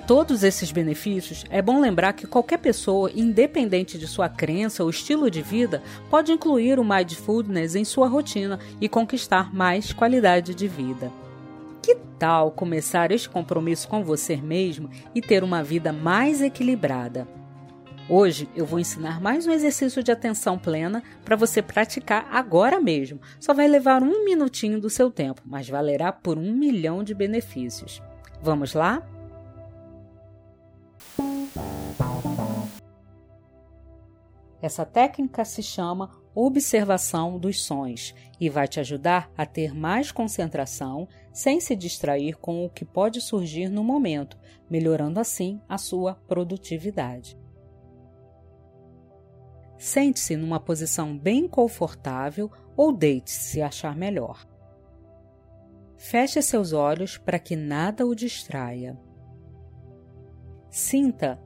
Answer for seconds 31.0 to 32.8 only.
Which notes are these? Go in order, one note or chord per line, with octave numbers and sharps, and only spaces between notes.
C#4
D2 G2
F#1 B2 D#3 E3
B2 F3 D4
A2 G3 G#3 B3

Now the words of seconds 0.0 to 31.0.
todos esses benefícios, é bom lembrar que qualquer pessoa, independente de sua crença ou estilo de vida, pode incluir o mindfulness em sua rotina e conquistar mais qualidade de vida. Que tal começar este compromisso com você mesmo e ter uma vida mais equilibrada? Hoje eu vou ensinar mais um exercício de atenção plena para você praticar agora mesmo. Só vai levar um minutinho do seu tempo, mas valerá por um milhão de benefícios. Vamos lá?